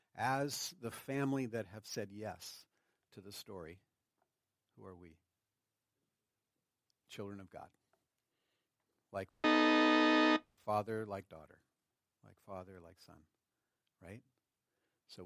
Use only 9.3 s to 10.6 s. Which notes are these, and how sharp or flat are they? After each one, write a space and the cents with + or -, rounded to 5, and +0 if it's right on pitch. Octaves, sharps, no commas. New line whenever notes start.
B3 +5 D#4 -5 A4 -20